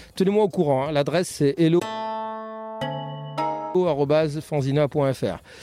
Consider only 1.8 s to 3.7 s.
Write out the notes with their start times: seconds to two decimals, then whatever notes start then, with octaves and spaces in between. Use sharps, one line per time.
1.81 A3
2.81 D3 C#4 C5 F#7
3.38 A#3 D#4 G#4 E6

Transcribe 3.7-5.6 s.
hello@fanzina.fr.